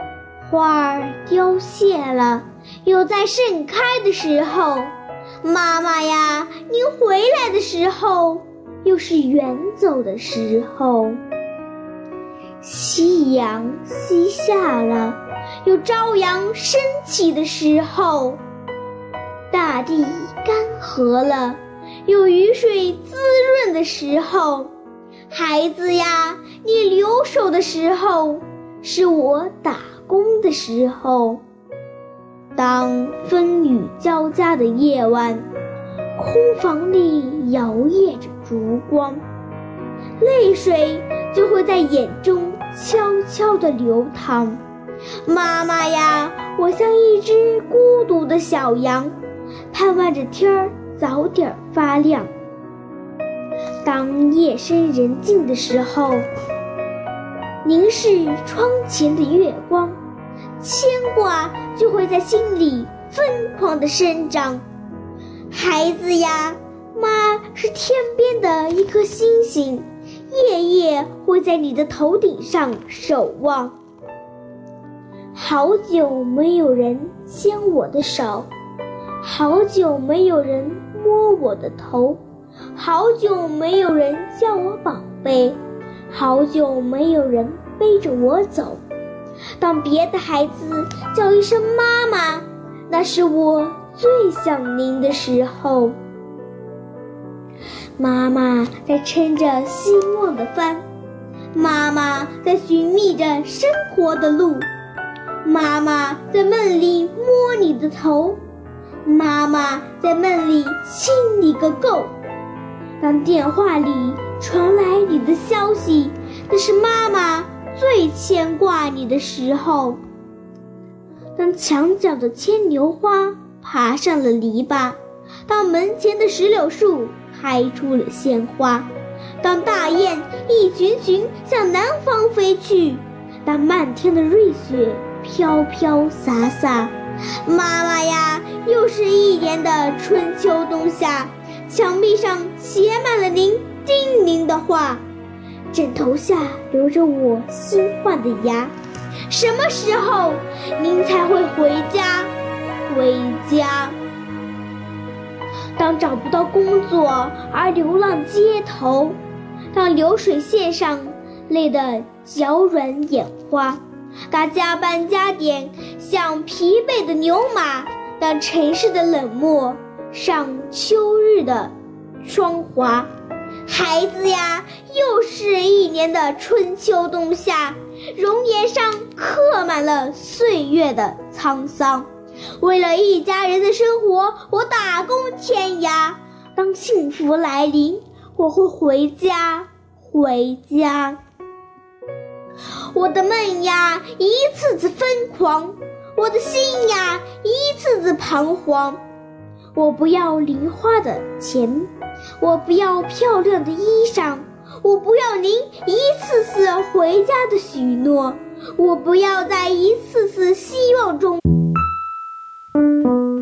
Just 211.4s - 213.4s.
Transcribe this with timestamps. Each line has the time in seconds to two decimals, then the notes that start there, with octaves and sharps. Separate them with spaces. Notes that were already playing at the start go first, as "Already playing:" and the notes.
211.45 E2
211.76 E6
212.75 D4
213.05 B3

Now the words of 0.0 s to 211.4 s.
花儿凋谢了，有在盛开的时候。妈妈呀，您回来的时候，又是远走的时候。夕阳西下了，有朝阳升起的时候。大地干涸了，有雨水滋润的时候。孩子呀，你留守的时候，是我打工的时候。当风雨交加的夜晚，空房里摇曳着烛光，泪水就会在眼中悄悄地流淌。妈妈呀，我像一只孤独的小羊，盼望着天儿早点发亮。当夜深人静的时候，凝视窗前的月光。牵挂就会在心里疯狂地生长，孩子呀，天边的一颗星星，夜夜会在你的头顶上守望。好久没有人牵我的手，好久没有人摸我的头，好久没有人叫我宝贝，好久没有人背着我走。当别的孩子叫一声妈妈，那是我最想您的时候。妈妈在撑着希望的帆，妈妈在寻觅着生活的路，妈妈在梦里摸你的头，妈妈在梦里亲你个够。当电话里传来你的消息，那是妈妈。最牵挂你的时候，当墙角的牵牛花爬上了篱笆，当门前的石榴树开出了鲜花，当大雁一群群向南方飞去，当漫天的瑞雪飘飘洒洒，妈妈呀，又是一年的春秋冬夏，墙壁上写满了您叮咛的话。枕头下留着我新换的牙，什么时候您才会回家？回家。当找不到工作而流浪街头，当流水线上累得脚软眼花，当加班加点像疲惫的牛马，当城市的冷漠像秋日的霜华。孩子呀，又是一年的春秋冬夏，容颜上刻满了岁月的沧桑。为了一家人的生活，我打工天涯。当幸福来临，我会回家，回家。我的梦呀，一次次疯狂；我的心呀，一次次彷徨。我不要零花的钱，我不要漂亮的衣裳，我不要您一次次回家的许诺，我不要在一次次希望